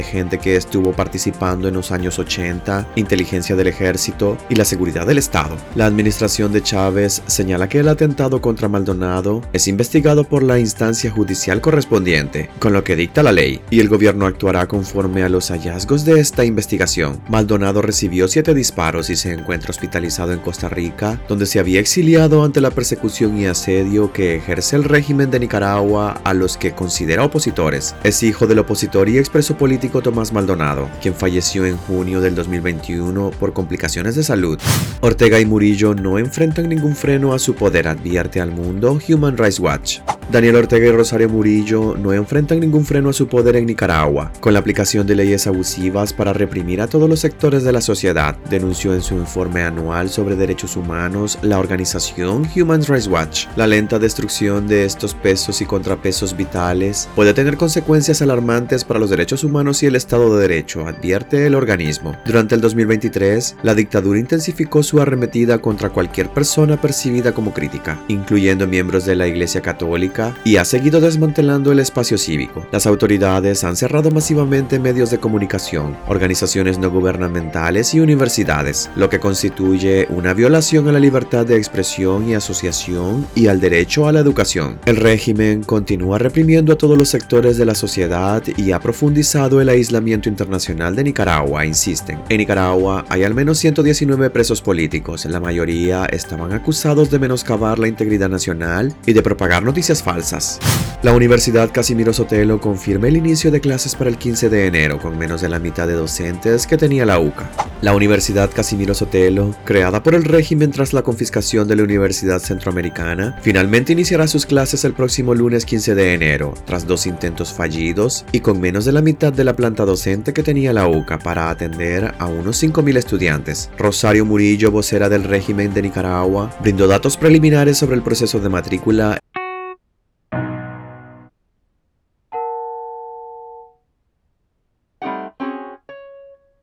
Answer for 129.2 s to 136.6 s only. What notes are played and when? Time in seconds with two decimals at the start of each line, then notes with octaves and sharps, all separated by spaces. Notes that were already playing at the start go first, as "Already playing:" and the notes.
129.36 F#4
130.32 B1 G#2
132.32 A#4 F#5 A5
135.02 G3 A3 C4 D#4 G4 F#5
135.40 C4 C#4 F#4 G#4
135.89 C#5